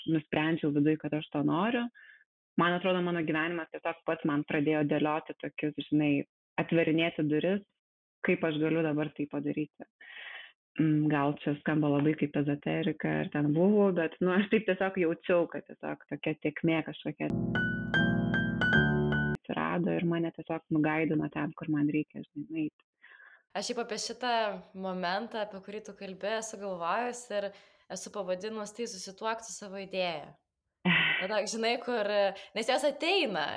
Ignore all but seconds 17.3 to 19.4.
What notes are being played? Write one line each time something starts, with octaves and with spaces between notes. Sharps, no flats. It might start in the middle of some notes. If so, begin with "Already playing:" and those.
Already playing: B1 A2 E3
F#6
B1 A2 E3 G6
G6
F#6
D2 D3 F#3 G6
F#6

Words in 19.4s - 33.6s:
atsirado ir mane tiesiog nugaidino ten, kur man reikia, žinai, nueiti. Aš jau apie šitą momentą, apie kurį tu kalbėjai, esu galvojus ir esu pavadinus tai susituokti su savo idėja. Na, tak, žinai, kur, nes jos ateina